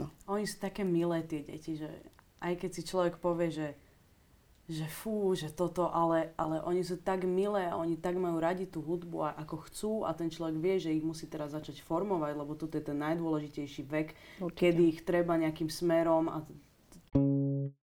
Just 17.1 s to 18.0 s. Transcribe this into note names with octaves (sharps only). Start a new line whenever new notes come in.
C#3 C#4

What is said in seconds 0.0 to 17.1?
No. Oni sú také milé tie deti, že aj keď si človek povie, že že fú, že toto, ale, ale oni sú tak milé a oni tak majú radi tú hudbu a ako chcú a ten človek vie, že ich musí teraz začať formovať, lebo toto je ten najdôležitejší vek, Určite. kedy ich treba nejakým smerom a